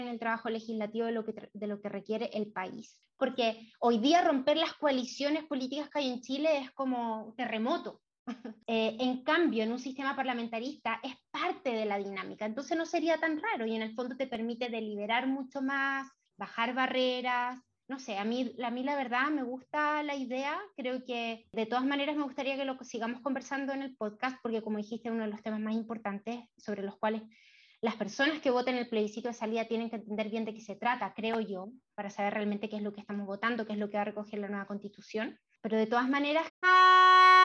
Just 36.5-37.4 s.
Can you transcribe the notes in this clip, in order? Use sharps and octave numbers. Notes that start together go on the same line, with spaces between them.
F#4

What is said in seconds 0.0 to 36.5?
en el trabajo legislativo de lo, que, de lo que requiere el país. Porque hoy día romper las coaliciones políticas que hay en Chile es como terremoto. Eh, en cambio, en un sistema parlamentarista es parte de la dinámica, entonces no sería tan raro y en el fondo te permite deliberar mucho más, bajar barreras, no sé, a mí, a mí la verdad me gusta la idea, creo que de todas maneras me gustaría que lo sigamos conversando en el podcast, porque como dijiste, uno de los temas más importantes sobre los cuales las personas que voten el plebiscito de salida tienen que entender bien de qué se trata, creo yo, para saber realmente qué es lo que estamos votando, qué es lo que va a recoger la nueva constitución. Pero de todas maneras